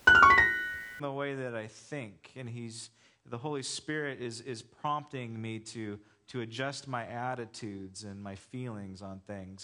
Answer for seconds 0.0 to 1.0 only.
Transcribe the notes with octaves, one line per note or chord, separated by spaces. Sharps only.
F#6
F6
C#6
B6
A#6